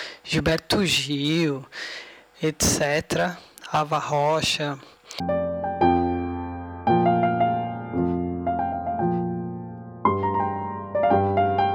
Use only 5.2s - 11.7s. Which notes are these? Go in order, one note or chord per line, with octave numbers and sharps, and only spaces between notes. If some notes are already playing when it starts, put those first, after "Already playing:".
Already playing: F2 F3 G5
D5
G5
F2 F3 G5
A#2 F3 G5
F5
F5
F5
F2 F3
F5
G5
F5
F5
A#2 F3 G5
G2 G3 C6
A#5
A#5
G5
D5
F5
G2 G3 G5
F5
G5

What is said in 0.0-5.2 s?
Gilberto Gil, etc., Ava Rocha.